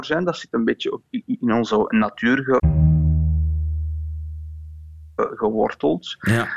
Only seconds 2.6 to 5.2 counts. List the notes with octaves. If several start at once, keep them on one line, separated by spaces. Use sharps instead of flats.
D#2 D#3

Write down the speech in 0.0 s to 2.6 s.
zijn. Dat zit een beetje in onze natuur